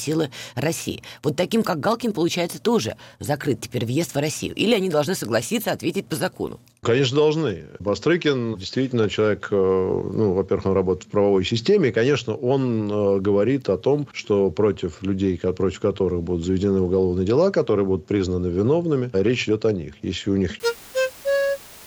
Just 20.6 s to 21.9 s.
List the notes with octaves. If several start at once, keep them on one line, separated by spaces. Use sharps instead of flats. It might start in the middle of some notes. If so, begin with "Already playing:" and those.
A#4
C5
C#5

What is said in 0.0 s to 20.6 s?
силы России. Вот таким, как Галкин, получается, тоже закрыт теперь въезд в Россию. Или они должны согласиться ответить по закону? Конечно, должны. Бастрыкин действительно человек, э, ну, во-первых, он работает в правовой системе, и, конечно, он э, говорит о том, что против людей, против которых будут заведены уголовные дела, которые будут признаны виновными, речь идет о них. Если у них,